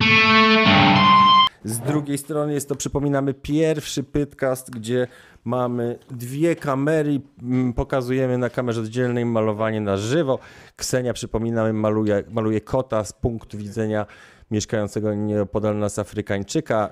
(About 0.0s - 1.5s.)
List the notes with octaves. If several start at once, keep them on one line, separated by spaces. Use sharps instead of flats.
A3
G2 C#3
C6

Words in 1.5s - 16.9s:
z drugiej strony jest to, przypominamy, pierwszy pytcast, gdzie mamy dwie kamery, mm, pokazujemy na kamerze oddzielnej malowanie na żywo. Ksenia, przypominamy, maluje, maluje kota z punktu widzenia mieszkającego nieopodal nas Afrykańczyka.